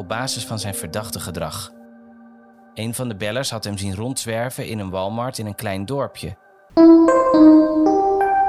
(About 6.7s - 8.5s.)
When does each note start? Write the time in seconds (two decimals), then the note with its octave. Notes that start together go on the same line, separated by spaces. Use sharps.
6.77 E4
7.08 C5
7.34 D#4
7.86 G4
8.21 G5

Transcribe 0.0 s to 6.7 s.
op basis van zijn verdachte gedrag. Een van de bellers had hem zien rondzwerven in een Walmart in een klein dorpje.